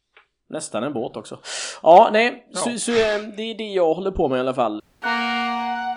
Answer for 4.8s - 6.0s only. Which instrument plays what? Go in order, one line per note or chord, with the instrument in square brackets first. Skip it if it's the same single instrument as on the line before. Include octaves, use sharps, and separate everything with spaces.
[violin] A#3 [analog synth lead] F#5